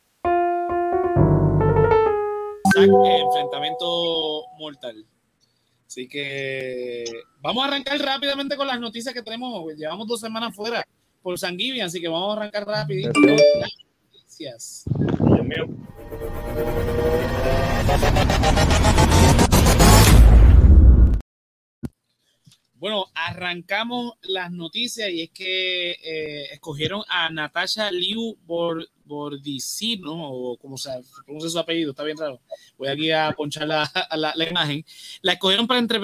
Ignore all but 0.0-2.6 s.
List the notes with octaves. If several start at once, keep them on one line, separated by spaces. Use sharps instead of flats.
F4
F4
F#4
F4
G1 G2 D#3 F#3 E4
A4
A#4
A4
A#4
A4
G#4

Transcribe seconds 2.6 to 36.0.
Zack, enfrentamiento mortal. Así que vamos a arrancar rápidamente con las noticias que tenemos. Llevamos dos semanas fuera por San Givian, así que vamos a arrancar rapidito con las noticias. Dios mío. Bueno, arrancamos las noticias y es que eh, escogieron a Natasha Liu Bordicino, o como se pronuncia su apellido, está bien raro. Voy aquí a ponchar la, la, imagen. La escogieron para